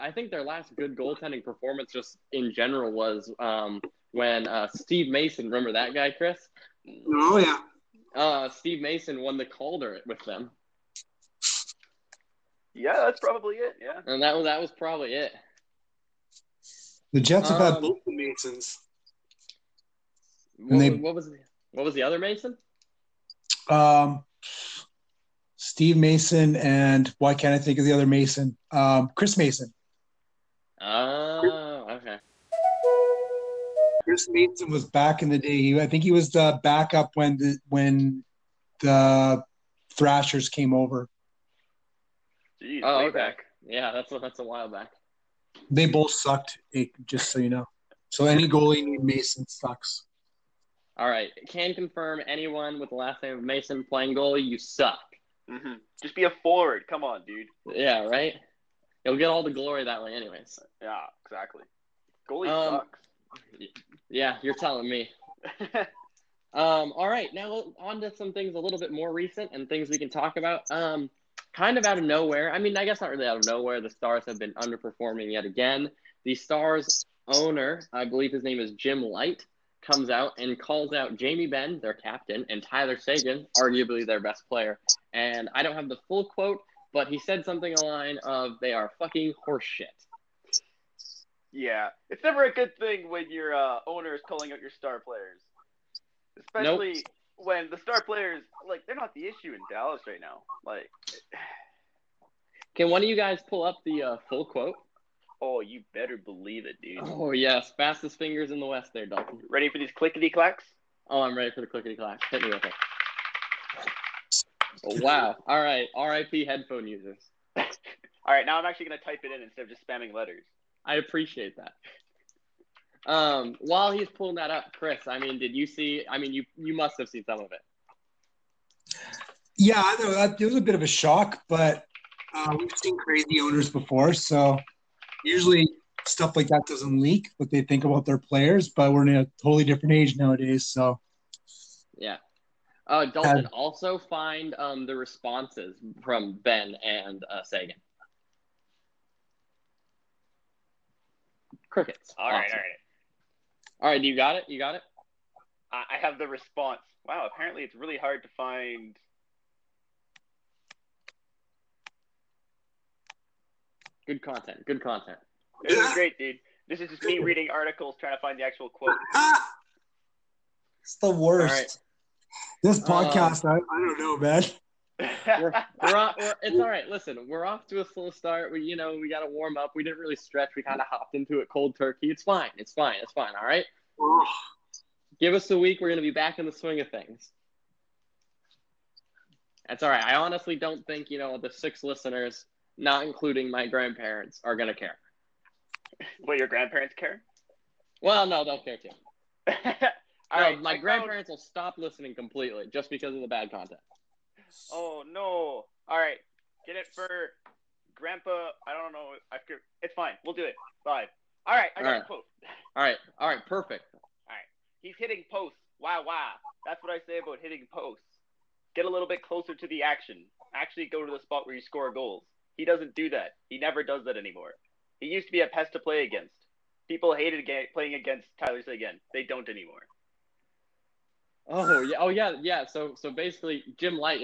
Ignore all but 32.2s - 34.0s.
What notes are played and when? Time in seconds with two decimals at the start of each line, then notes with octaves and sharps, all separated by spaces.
32.52 E5
32.63 F#5
32.83 B4
33.76 D#5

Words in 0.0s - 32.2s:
I think their last good goaltending performance, just in general, was um, when uh, Steve Mason. Remember that guy, Chris? Oh yeah. Uh, Steve Mason won the Calder with them, Yeah, that's probably it. Yeah. and that was that was probably it. The Jets have had Um, both the Masons. What, they- what was what was the other Mason? Um, Steve Mason and why can't I think of the other Mason? Um, Chris Mason. Oh, okay.